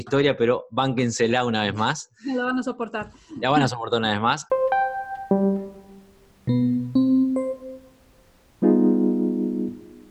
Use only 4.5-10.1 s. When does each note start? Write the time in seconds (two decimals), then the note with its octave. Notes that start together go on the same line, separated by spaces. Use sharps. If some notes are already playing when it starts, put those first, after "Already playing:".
4.52 C5
4.72 G5
5.31 G3
6.47 B2 B3
6.95 C4
7.36 C5
8.62 G3 B3 D#4 F4 G#4